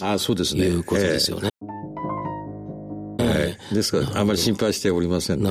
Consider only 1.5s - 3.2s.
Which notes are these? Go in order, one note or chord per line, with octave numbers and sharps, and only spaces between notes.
G#2
A5
G#1
B5
G#1
C6
B5
G#1 A#5
G#2
G#1
G#2